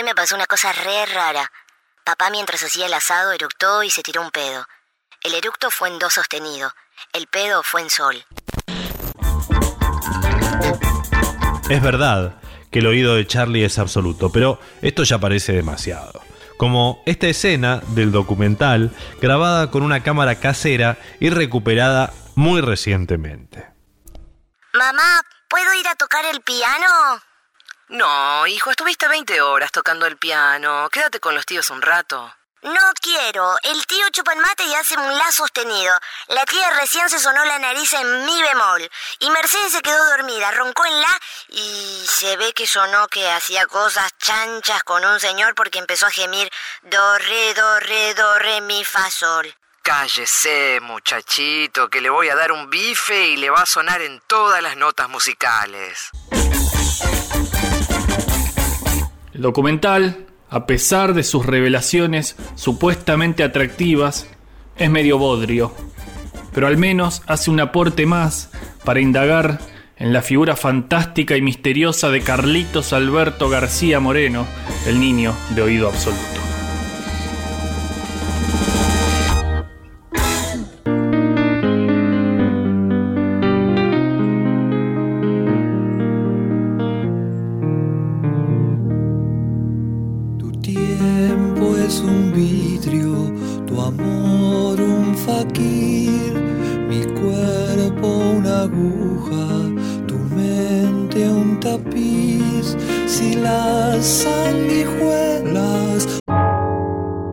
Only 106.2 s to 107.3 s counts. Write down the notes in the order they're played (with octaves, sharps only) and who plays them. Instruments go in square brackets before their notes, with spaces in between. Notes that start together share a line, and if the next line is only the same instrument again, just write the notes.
[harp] F1 G2 G#5 D#6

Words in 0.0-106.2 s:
me pasó una cosa re rara. Papá mientras hacía el asado eructó y se tiró un pedo. El eructo fue en do sostenido, el pedo fue en sol. Es verdad que el oído de Charlie es absoluto, pero esto ya parece demasiado. Como esta escena del documental grabada con una cámara casera y recuperada muy recientemente. Mamá, ¿puedo ir a tocar el piano? No, hijo, estuviste 20 horas tocando el piano. Quédate con los tíos un rato. No quiero. El tío chupa el mate y hace un la sostenido. La tía recién se sonó la nariz en mi bemol. Y Mercedes se quedó dormida, roncó en la y se ve que sonó que hacía cosas chanchas con un señor porque empezó a gemir do, re, do, re, do, re, mi, fa, sol. Cállese, muchachito, que le voy a dar un bife y le va a sonar en todas las notas musicales. El documental, a pesar de sus revelaciones supuestamente atractivas, es medio bodrio, pero al menos hace un aporte más para indagar en la figura fantástica y misteriosa de Carlitos Alberto García Moreno, el niño de oído absoluto. Tiempo es un vidrio, tu amor un faquir, mi cuerpo una aguja, tu mente un tapiz. Si las sanguijuelas